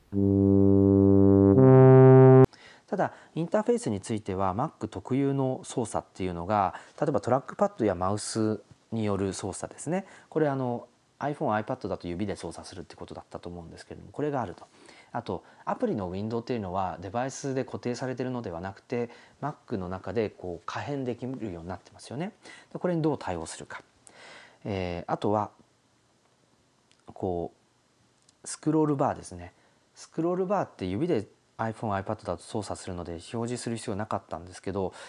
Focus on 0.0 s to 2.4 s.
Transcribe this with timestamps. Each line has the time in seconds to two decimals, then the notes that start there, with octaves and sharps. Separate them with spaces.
0.15 G2
1.55 C3